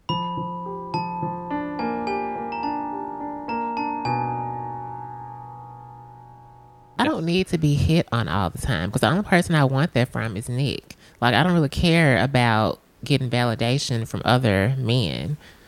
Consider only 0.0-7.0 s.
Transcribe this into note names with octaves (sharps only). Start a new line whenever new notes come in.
F3 B5
F3
G4
F3 A5
F3
D4
A#3 G#5
G4 G#5
A#3
A#5
D4 A5
G4
D4
A#3 A#5
D4 A5
B2 G#5